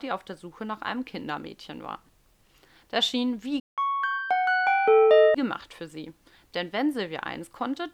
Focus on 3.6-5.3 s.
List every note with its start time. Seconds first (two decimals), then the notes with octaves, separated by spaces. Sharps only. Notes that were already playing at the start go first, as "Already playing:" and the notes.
3.78 C#6
4.03 G6
4.31 F#5
4.47 F#6
4.67 G5
4.88 A4
5.11 D#5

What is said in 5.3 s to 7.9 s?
gemacht für sie, denn wenn Silvia eins konnte,